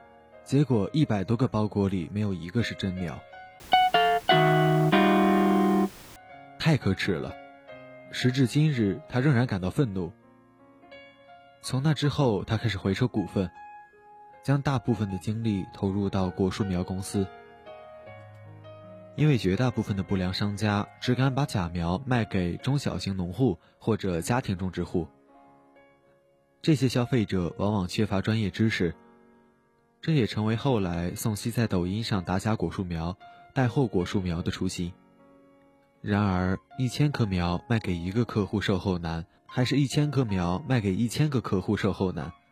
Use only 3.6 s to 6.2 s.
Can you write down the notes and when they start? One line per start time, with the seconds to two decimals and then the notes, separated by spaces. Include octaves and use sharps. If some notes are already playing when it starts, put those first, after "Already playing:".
3.73 F#5
3.94 A4 F5
4.29 D#3 G3 F#4 E5 F#5
4.92 G3 D#4 F4 F#4